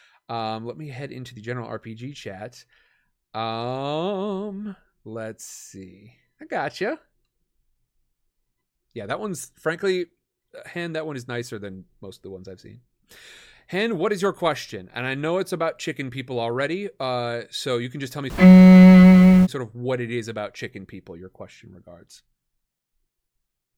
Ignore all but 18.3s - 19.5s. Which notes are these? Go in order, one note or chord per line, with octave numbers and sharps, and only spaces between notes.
F#3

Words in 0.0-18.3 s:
Um, let me head into the general RPG chat. Um, let's see. I gotcha. Yeah, that one's frankly, hand that one is nicer than most of the ones I've seen. Hen, what is your question? And I know it's about chicken people already, uh, so you can just tell me